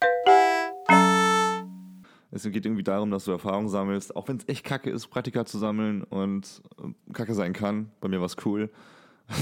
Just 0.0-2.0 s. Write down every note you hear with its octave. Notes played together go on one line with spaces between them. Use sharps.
B4 F5 G6
E4 G4 F#5 G#5
F#3 C#4 A4 D#5 A#5